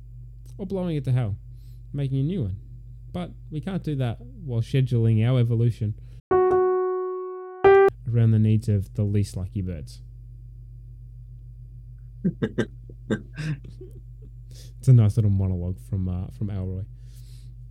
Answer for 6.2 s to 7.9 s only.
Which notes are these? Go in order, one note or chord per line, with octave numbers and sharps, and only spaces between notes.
F#4
F#4
G4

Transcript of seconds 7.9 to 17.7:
around the needs of the least lucky birds. it's a nice little monologue from uh, from Elroy.